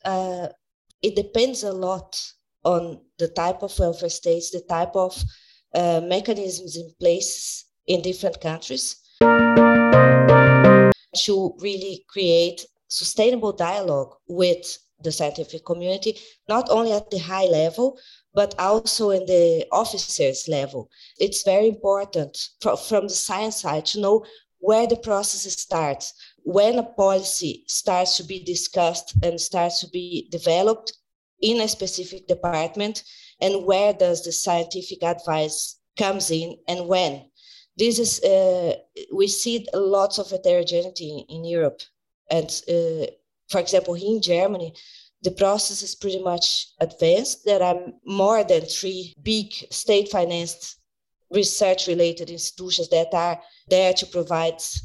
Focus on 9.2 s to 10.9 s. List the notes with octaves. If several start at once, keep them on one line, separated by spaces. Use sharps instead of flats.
A#3 A#4 D5
A#3
A#3 A#4 D5
A#3
C3 C5 D#5
C3
C3 A#4 D5
C3
G3 C5 D#5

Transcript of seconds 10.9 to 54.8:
to really create sustainable dialogue with the scientific community, not only at the high level, but also in the officers level. It's very important from the science side to know where the process starts, when a policy starts to be discussed and starts to be developed in a specific department, and where does the scientific advice comes in and when. This is uh, we see lots of heterogeneity in, in Europe, and uh, for example, here in Germany, the process is pretty much advanced. There are more than three big state financed research related institutions that are there to provide